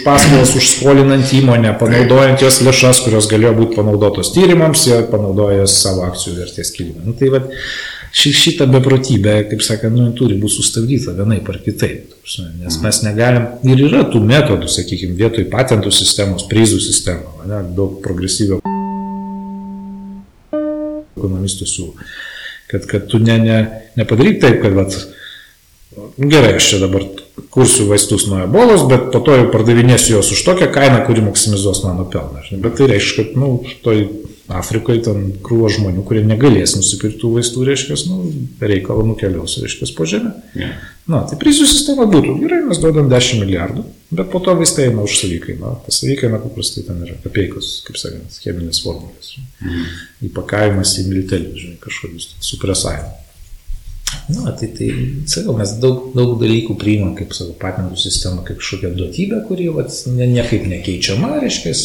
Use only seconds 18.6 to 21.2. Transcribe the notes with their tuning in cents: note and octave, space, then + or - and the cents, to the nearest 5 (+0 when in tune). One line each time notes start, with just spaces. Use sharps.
G3 +0 A5 +35
D#4 -35 D5 +45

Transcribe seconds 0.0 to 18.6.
paskolas, užskolinant įmonę, panaudojant jos lėšas, kurios galėjo būti panaudotos tyrimams, jie panaudoja savo akcijų vertės kilimą. Nu, tai va, ši, šita beprotybė, kaip sakant, nu, turi būti sustabdyta vienaip ar kitaip. Nes mes negalim, ir yra tų metodų, sakykime, vietoj patentų sistemos, prizų sistemo, ne, daug progresyvių